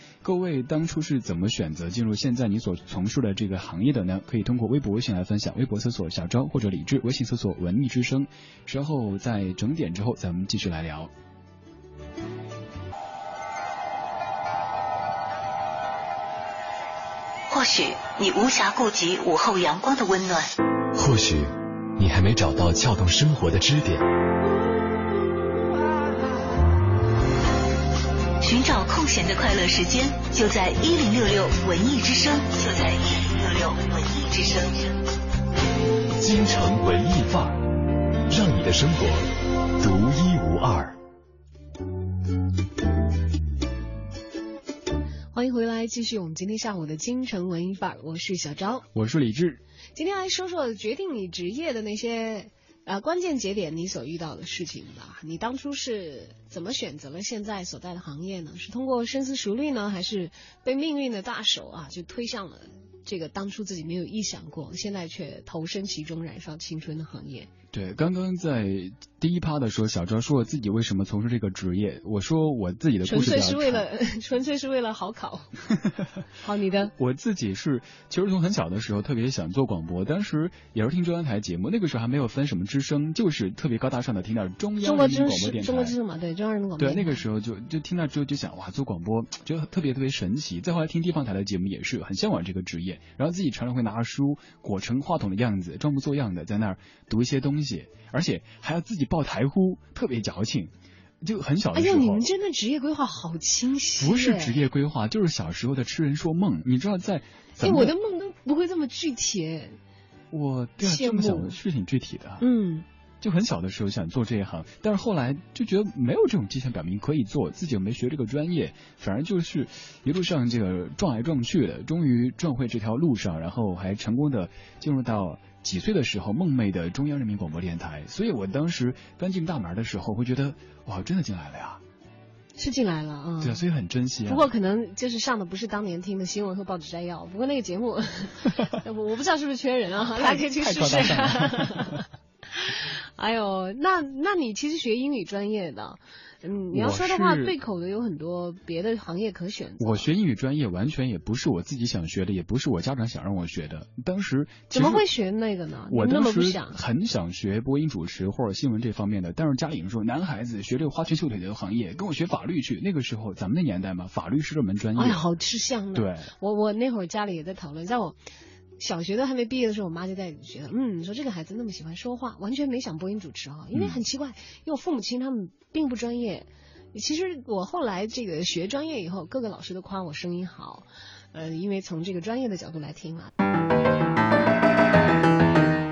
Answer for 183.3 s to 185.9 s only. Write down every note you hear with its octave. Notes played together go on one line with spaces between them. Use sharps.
G2
E3
D#2 B4
D#2 C5
E3
A2
A#1 D5
A#1 E5
A#1 E5
A#1 E5
E2 D#5
E3
E3
E2
D#3 D#5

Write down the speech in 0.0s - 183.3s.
各位当初是怎么选择进入现在你所从事的这个行业的呢？可以通过微博、微信来分享。微博搜索小昭或者李志，微信搜索文艺之声。稍后在整点之后，咱们继续来聊。或许你无暇顾及午后阳光的温暖，或许你还没找到撬动生活的支点。的快乐时间，就在一零六六文艺之声，就在一零六六文艺之声。京城文艺范儿，让你的生活独一无二。欢迎回来，继续我们今天下午的京城文艺范儿，我是小昭，我是李志。今天来说说决定你职业的那些。啊，关键节点你所遇到的事情吧，你当初是怎么选择了现在所在的行业呢？是通过深思熟虑呢，还是被命运的大手啊就推向了这个当初自己没有意想过，现在却投身其中燃烧青春的行业？对，刚刚在第一趴的时候，小赵说自己为什么从事这个职业，我说我自己的故事纯粹是为了 纯粹是为了好考。好，你的我自己是其实从很小的时候特别想做广播，当时也是听中央台节目，那个时候还没有分什么之声，就是特别高大上的听到中央人民广播电台，中国之声嘛，对中央人民广播。对，那个时候就就听到之后就想哇，做广播就特别特别神奇。再后来听地方台的节目也是很向往这个职业，然后自己常常会拿着书裹成话筒的样子，装模作样的在那儿读一些东西。而且还要自己抱台呼，特别矫情，就很小的时候。哎呦，你们真的职业规划好清晰。不是职业规划，就是小时候的痴人说梦。你知道在？哎，我的梦都不会这么具体。我对啊，这么想是挺具体的。嗯。就很小的时候想做这一行，但是后来就觉得没有这种迹象表明可以做，自己又没学这个专业，反而就是一路上这个撞来撞去的，终于撞回这条路上，然后还成功的进入到几岁的时候梦寐的中央人民广播电台。所以我当时刚进大门的时候，会觉得哇，真的进来了呀，是进来了啊，对，所以很珍惜啊。不过可能就是上的不是当年听的新闻和报纸摘要，不过那个节目，我我不知道是不是缺人啊，大家可以去试试。哎呦，那那你其实学英语专业的，嗯，你要说的话，对口的有很多别的行业可选择。我学英语专业完全也不是我自己想学的，也不是我家长想让我学的。当时怎么会学那个呢？我当时么不想？很想学播音主持或者新闻这方面的，但是家里人说男孩子学这个花拳绣腿的行业，跟我学法律去。那个时候咱们那年代嘛，法律是热门专业。哎呀，好吃香的。对，我我那会儿家里也在讨论，在我小学都还没毕业的时候，我妈就在觉得，嗯，说这个孩子那么喜欢说话，完全没想播音主持啊，因为很奇怪，因为我父母亲他们并不专业。其实我后来这个学专业以后，各个老师都夸我声音好，呃，因为从这个专业的角度来听嘛。